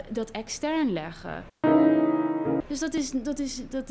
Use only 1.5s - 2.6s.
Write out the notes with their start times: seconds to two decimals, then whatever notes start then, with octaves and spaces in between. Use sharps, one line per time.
1.64 C#3 E3 A#3 C#4 D#4 E4
2.45 C#3 E3 A#3